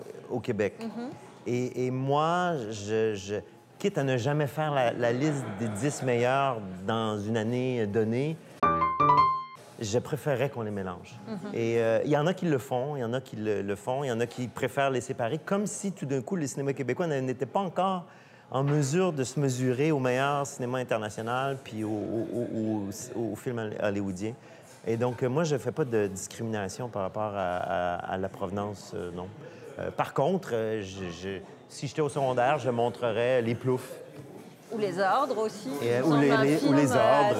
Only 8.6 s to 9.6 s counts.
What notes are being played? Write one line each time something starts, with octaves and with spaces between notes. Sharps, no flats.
E2 D6
C6
D3 D6
B5
C6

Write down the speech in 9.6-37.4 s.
je préférerais qu'on les mélange. Mm-hmm. Et euh, il y en a qui le font, il y en a qui le, le font, il y en a qui préfèrent les séparer, comme si tout d'un coup, le cinéma québécois n'était pas encore en mesure de se mesurer au meilleur cinéma international puis au- au- au- au film hollywoodien. Et donc, euh, moi, je ne fais pas de discrimination par rapport à, à- à la provenance, euh, non. Euh, par contre, euh, je- je- si j'étais au secondaire, je montrerais les ploufs. Ou les ordres aussi. Et, ou, les, un les- ou film, les ordres.